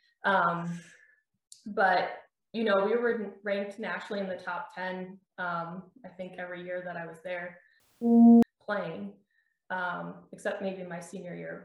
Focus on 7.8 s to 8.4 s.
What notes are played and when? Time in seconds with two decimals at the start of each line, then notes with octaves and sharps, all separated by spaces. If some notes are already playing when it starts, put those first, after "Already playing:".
8.03 A#3